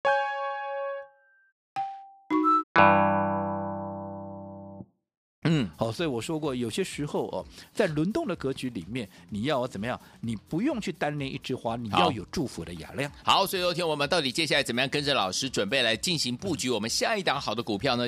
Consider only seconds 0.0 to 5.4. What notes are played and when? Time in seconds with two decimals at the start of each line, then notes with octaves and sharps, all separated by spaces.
0.05 C#5 G#5 G6
1.76 G5
2.31 D#4 F#4 C#6
2.44 E6
2.76 G2 E3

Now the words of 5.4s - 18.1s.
嗯，好，所以我说过，有些时候哦，在轮动的格局里面，你要怎么样？你不用去单恋一枝花，你要有祝福的雅量。好，所以昨天我们到底接下来怎么样跟着老师准备来进行布局我们下一档好的股票呢？